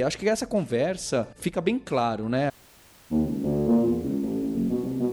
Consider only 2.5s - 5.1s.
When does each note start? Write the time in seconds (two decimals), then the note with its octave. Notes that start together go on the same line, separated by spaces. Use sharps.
3.11 D#2
3.26 C#2
3.43 D2
3.68 A#2
3.84 E2
4.03 C#2
4.22 A1
4.42 A1
4.55 F#1
4.70 B2
4.83 C2
5.00 B2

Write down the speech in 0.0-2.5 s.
Acho que essa conversa fica bem claro, né?